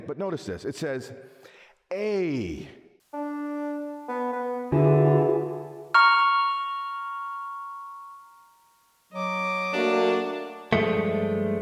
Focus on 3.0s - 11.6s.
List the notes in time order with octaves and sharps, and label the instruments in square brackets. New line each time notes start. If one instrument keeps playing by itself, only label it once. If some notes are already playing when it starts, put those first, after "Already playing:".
[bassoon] D4
B3
B3
[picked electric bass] D3 [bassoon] E3 [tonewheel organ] F4 F#4 G#4
[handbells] A#5 C#6 F6
[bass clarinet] F#3 [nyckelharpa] D#5 D6
[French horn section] A3 A#3 F#4 [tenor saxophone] D4
[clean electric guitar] G2 F3 G#3 A3